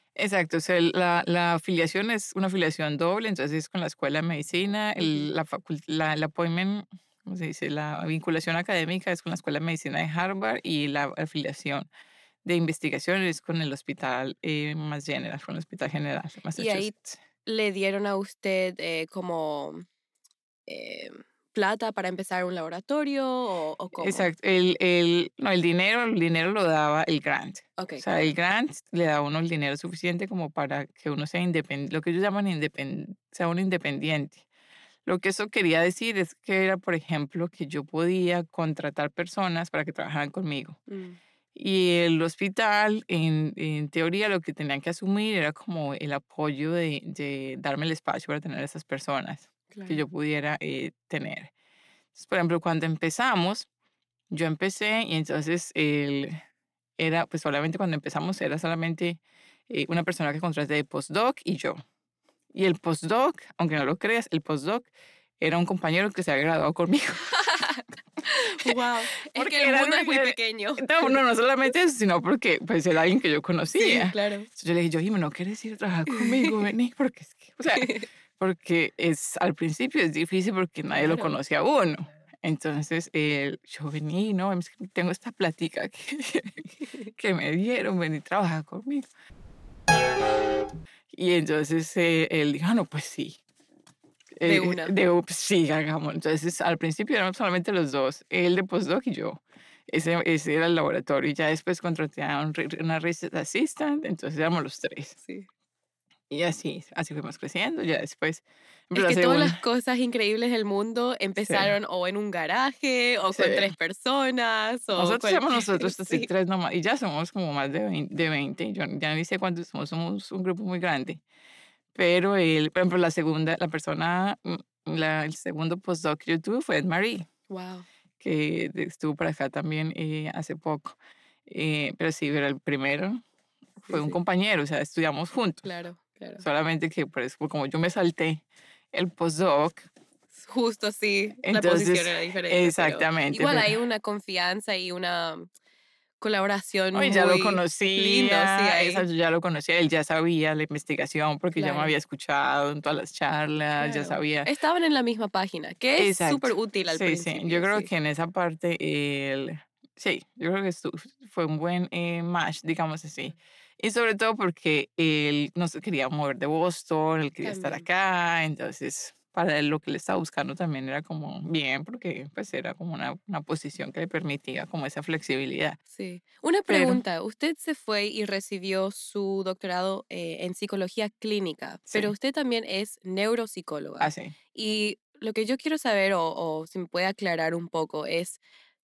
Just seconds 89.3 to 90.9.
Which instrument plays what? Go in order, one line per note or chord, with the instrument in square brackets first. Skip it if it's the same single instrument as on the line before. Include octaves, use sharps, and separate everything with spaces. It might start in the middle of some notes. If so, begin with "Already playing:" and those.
[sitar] B2 A3 [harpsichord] G#5
[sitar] G#2 G4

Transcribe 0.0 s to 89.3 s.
Exacto. O sea, la, la afiliación es una afiliación doble, entonces es con la Escuela de Medicina, el, la, la, el appointment, ¿cómo se dice? La vinculación académica es con la Escuela de Medicina de Harvard y la afiliación de investigación es con el Hospital eh, más General, con el Hospital General de Y ahí Massachusetts. le dieron a usted eh, como eh, plata para empezar un laboratorio o, o cómo? Exacto. El, el, no, el dinero, el dinero lo daba el grant. Ok, O sea, el grant le da a uno el dinero suficiente como para que uno sea independiente, lo que ellos llaman independ, sea uno independiente. Lo que eso quería decir es que era, por ejemplo, que yo podía contratar personas para que trabajaran conmigo. mm, Y el hospital, en, en teoría, lo que tenían que asumir era como el apoyo de, de darme el espacio para tener a esas personas que claro. yo pudiera eh, tener. Entonces, por ejemplo, cuando empezamos, yo empecé y entonces el, era, pues solamente cuando empezamos era solamente eh, una persona que contraté de postdoc y yo. Y el postdoc, aunque no lo creas, el postdoc era un compañero que se había graduado conmigo. Wow, es Porque que el era mundo es muy pequeño. No, no, no solamente eso, sino porque pues era alguien que yo Sí, conocía. claro. Entonces yo le dije, yo, Jimmy, ¿no quieres ir a trabajar conmigo? Vení, porque es que, o sea, porque es, al principio es difícil porque nadie lo Claro. conoce a uno. Entonces, eh, yo vení, no, tengo esta plática que, que me dieron, vení, trabaja conmigo.